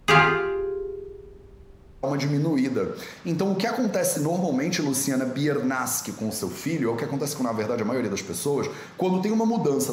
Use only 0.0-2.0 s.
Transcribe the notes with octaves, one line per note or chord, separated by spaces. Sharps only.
F4 G4 G#4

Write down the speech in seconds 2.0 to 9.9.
uma diminuída. Então, o que acontece normalmente, Luciana Biernaski, com o seu filho, é o que acontece com, na verdade, a maioria das pessoas, quando tem uma mudança